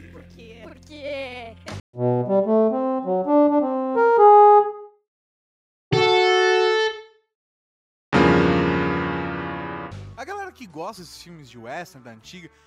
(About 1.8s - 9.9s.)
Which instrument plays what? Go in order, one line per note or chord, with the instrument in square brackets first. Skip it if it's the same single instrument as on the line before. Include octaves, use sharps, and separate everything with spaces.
[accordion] B2
G3
A3
C4
F#3
D4
D4
C4
A#4
G#4
[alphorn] F#4 [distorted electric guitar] A4
[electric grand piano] E2 G2 C#3 F3 A#3